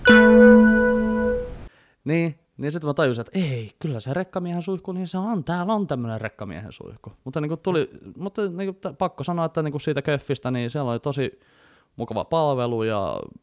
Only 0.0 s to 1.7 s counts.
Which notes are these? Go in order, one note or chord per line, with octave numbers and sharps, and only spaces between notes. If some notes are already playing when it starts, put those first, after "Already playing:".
A3 B4 F#6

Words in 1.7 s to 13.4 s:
Niin, niin sitten mä tajusin, että ei, kyllä se rekkamiehen suihku, niin se on, täällä on tämmöinen rekkamiehen suihku. Mutta, niin kuin tuli, mutta niin kuin, pakko sanoa, että niin kuin siitä köffistä, niin siellä oli tosi mukava palvelu ja